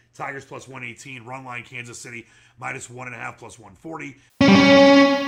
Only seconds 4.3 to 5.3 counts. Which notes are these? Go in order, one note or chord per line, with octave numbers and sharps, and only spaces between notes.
C#4
G3
C#4